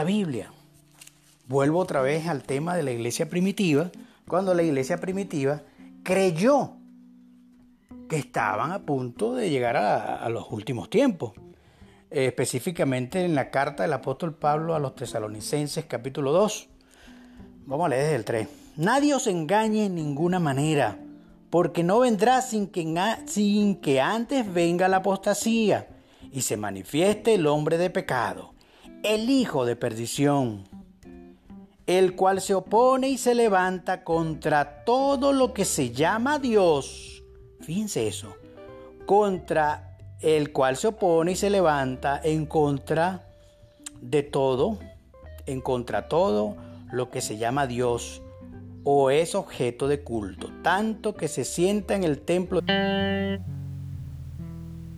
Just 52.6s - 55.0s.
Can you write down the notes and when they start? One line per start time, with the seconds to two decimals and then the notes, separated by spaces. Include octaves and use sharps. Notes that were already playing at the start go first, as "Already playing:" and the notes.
Already playing: G#1 F3
52.69 G3
53.00 F#2
53.47 C#3
53.93 E1
54.39 E3